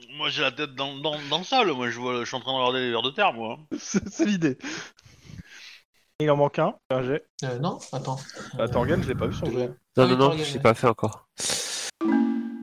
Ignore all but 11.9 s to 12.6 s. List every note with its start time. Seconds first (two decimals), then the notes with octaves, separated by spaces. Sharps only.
12.01 E4
12.05 A3
12.08 C#4
12.12 A#3